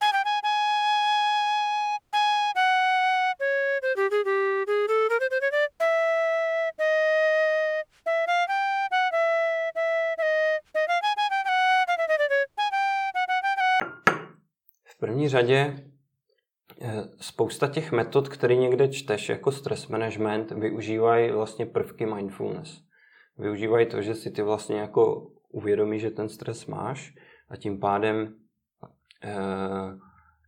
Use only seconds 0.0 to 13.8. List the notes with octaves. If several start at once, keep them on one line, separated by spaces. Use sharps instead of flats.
G#5
G5
G#5
G#5
G#5
F#5
C#5
C5
G4
G#4
G4
G#4
A4
A#4
C5
C5
C#5
D5
E5
D#5
E5
F5
G5
F#5
E5
E5
E5
D#5
D#5
F5
G#5
G#5
G5
G5
F#5
F5
E5
D#5
D5
C#5
G#5
G5
F#5
F#5
G5
G5
F#5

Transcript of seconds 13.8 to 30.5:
V první řadě eh, spousta těch metod, které někde čteš jako stress management, využívají vlastně prvky mindfulness. Využívají to, že si ty vlastně jako uvědomíš, že ten stres máš a tím pádem eh,